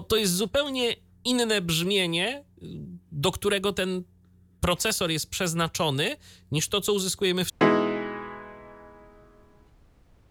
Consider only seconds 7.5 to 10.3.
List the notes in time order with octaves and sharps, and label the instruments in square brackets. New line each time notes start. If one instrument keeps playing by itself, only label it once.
[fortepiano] B2 E3 G#3 D#4 E4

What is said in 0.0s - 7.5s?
to jest zupełnie inne brzmienie, do którego ten procesor jest przeznaczony, niż to, co uzyskujemy w